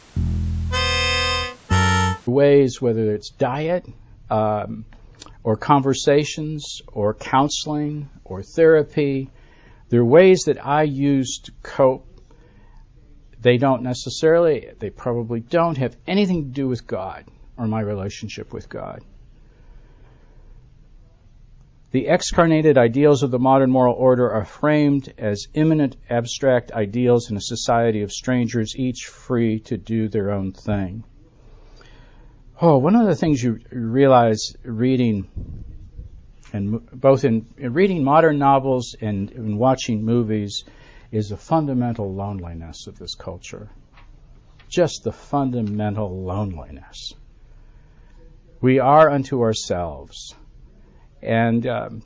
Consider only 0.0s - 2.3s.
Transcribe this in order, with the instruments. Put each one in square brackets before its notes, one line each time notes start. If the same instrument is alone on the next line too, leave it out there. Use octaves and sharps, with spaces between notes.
[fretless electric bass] E1
[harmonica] B3 C5
[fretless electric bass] F#2 [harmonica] A4 A#4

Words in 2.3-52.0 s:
ways, whether it's diet, um, or conversations, or counseling, or therapy, they're ways that I use to cope. They don't necessarily, they probably don't have anything to do with God or my relationship with God. The excarnated ideals of the modern moral order are framed as immanent abstract ideals in a society of strangers, each free to do their own thing. Oh, one of the things you realize reading, and both in, in reading modern novels and in watching movies, is the fundamental loneliness of this culture. Just the fundamental loneliness. We are unto ourselves. And um,